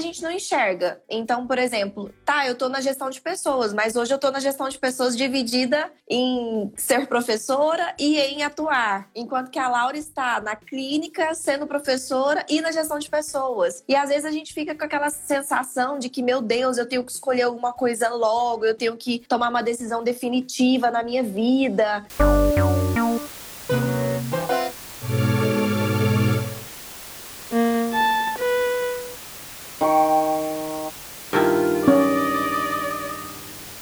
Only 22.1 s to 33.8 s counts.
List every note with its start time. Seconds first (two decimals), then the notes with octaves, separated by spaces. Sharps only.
22.20 G1 D4
22.57 F#2
22.96 A#3
23.69 D#2 G#2 C3 G#3 A#3 B4
23.82 F#2 F#3
24.32 G2 E3 C5
24.49 C4 F4 B4 E5 F#5
24.99 G#2 B2 A4 C#5 D6 F6
27.52 A#3
27.93 A5
28.38 B4
29.81 D#3 G5 C#6
31.33 G2 D#3 E4 F4
31.88 C#4 D5 D#5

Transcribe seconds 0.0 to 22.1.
gente não enxerga. Então, por exemplo, tá, eu tô na gestão de pessoas, mas hoje eu tô na gestão de pessoas dividida em ser professora e em atuar, enquanto que a Laura está na clínica sendo professora e na gestão de pessoas. E às vezes a gente fica com aquela sensação de que, meu Deus, eu tenho que escolher alguma coisa logo, eu tenho que tomar uma decisão definitiva na minha vida,